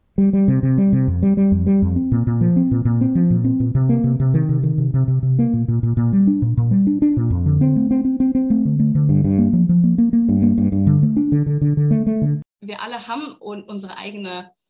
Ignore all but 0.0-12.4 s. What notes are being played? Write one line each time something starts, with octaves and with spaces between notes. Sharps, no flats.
G3
G3
C3
C3
G3
C3
F2
G3
G3
F2
G3
F2
C4
A#2
A#2
F3
C4
A#2
A#2
C4
F3
A#2
C4
A#2
C3
A#3
C3
C3
D#3
C3
D#3
C3
C3
C3
C3
A#3
A#2
A#2
A#2
A#2
G3
D4
A#2
A#2
G3
D4
D4
A#2
F2
D3
C4
A3
C4
C4
C4
C4
A3
D3
A3
D3
G2
G2
A#3
F3
F3
A#3
A#3
A#3
G2
A#3
G2
G2
D3
A3
D4
D3
D3
D3
D3
A3
A3
D3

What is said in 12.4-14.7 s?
wir alle haben unsere eigene